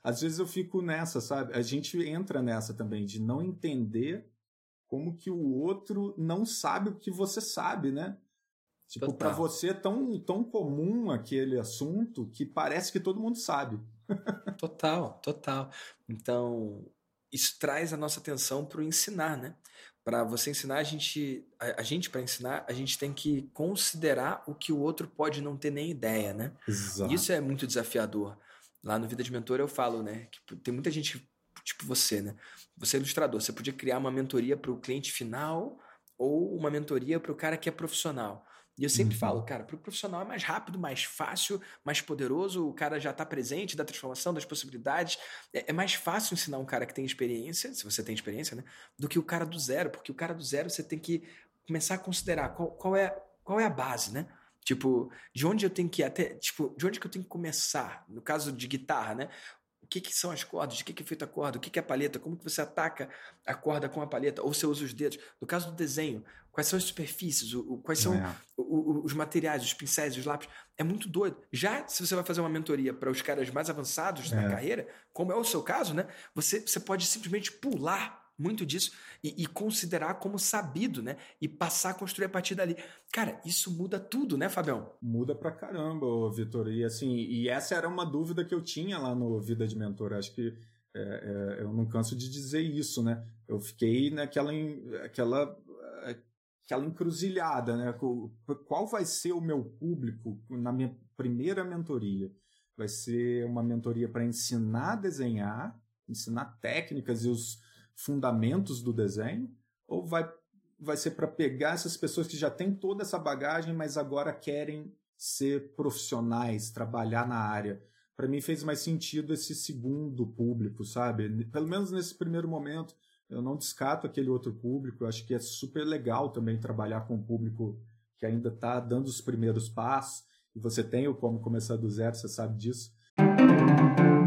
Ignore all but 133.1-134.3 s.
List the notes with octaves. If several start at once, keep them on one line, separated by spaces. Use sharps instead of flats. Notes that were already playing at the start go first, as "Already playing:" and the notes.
D#3 G3
C4 D#4
D3 F3
C3 D#3
D3
C3 D#3
D3 F3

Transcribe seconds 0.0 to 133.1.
Às vezes eu fico nessa, sabe? A gente entra nessa também, de não entender como que o outro não sabe o que você sabe, né? Tipo, para você é tão, tão comum aquele assunto que parece que todo mundo sabe. total, total. Então, isso traz a nossa atenção para o ensinar, né? Para você ensinar, a gente, a, a gente para ensinar, a gente tem que considerar o que o outro pode não ter nem ideia, né? Exato. Isso é muito desafiador. Lá no Vida de Mentor eu falo, né? Que tem muita gente tipo você, né? Você é ilustrador, você podia criar uma mentoria para o cliente final ou uma mentoria para o cara que é profissional. E eu sempre uhum. falo, cara, para o profissional é mais rápido, mais fácil, mais poderoso, o cara já está presente da transformação, das possibilidades. É, é, mais fácil ensinar um cara que tem experiência, se você tem experiência, né? Do que o cara do zero, porque o cara do zero você tem que começar a considerar qual, qual, é, qual é a base, né? Tipo, de onde eu tenho que ir até, tipo, de onde que eu tenho que começar? No caso de guitarra, né? O que, que são as cordas? De que, que é feita a corda? O que, que é a paleta? Como que você ataca a corda com a paleta? Ou você usa os dedos? No caso do desenho, quais são as superfícies? O, o quais são é. o, o, os materiais, os pincéis, os lápis? É muito doido. Já se você vai fazer uma mentoria para os caras mais avançados é. na carreira, como é o seu caso, né? Você, você pode simplesmente pular muito disso e, e, considerar como sabido, né? E passar a construir a partir dali. Cara, isso muda tudo, né, Fabião? Muda pra caramba, Vitor. E assim, e essa era uma dúvida que eu tinha lá no Vida de Mentor. Acho que é, é, eu não canso de dizer isso, né? Eu fiquei naquela aquela, aquela encruzilhada, né? Qual vai ser o meu público na minha primeira mentoria? Vai ser uma mentoria para ensinar a desenhar, ensinar técnicas e os fundamentos do desenho, ou vai, vai ser para pegar essas pessoas que já têm toda essa bagagem, mas agora querem ser profissionais, trabalhar na área? Para mim fez mais sentido esse segundo público, sabe? Pelo menos nesse primeiro momento, eu não descato aquele outro público. Eu acho que é super legal também trabalhar com um público que ainda está dando os primeiros passos. E você tem o como começar do zero, você sabe disso.